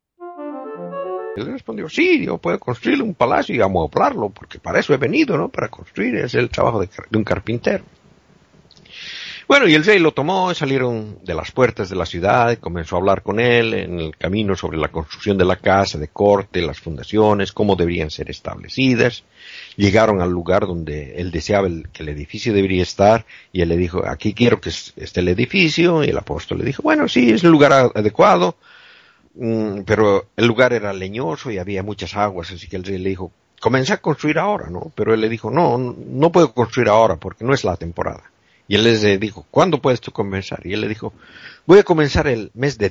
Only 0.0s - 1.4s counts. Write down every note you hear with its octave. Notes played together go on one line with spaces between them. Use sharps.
F4
D4
C4
A4
F3
C#5
F#4
A4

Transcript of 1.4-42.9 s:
él respondió, sí, yo puedo construirle un palacio y amoblarlo, porque para eso he venido, ¿no? Para construir, es el trabajo de un carpintero. Bueno, y el rey lo tomó, salieron de las puertas de la ciudad, comenzó a hablar con él en el camino sobre la construcción de la casa, de corte, las fundaciones, cómo deberían ser establecidas. Llegaron al lugar donde él deseaba que el edificio debería estar y él le dijo, aquí quiero que esté el edificio y el apóstol le dijo, bueno, sí, es el lugar adecuado, mm, pero el lugar era leñoso y había muchas aguas, así que el rey le dijo, comencé a construir ahora, ¿no? Pero él le dijo, no, no puedo construir ahora porque no es la temporada. Y él les dijo, ¿cuándo puedes tú comenzar? Y él le dijo, voy a comenzar el mes de